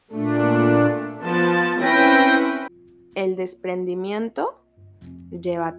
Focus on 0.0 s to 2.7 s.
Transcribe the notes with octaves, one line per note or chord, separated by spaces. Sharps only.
A#2 A3 D4
F3 B3 A5
C4 C#4 E4 B4 G5 A#6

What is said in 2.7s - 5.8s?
El desprendimiento lleva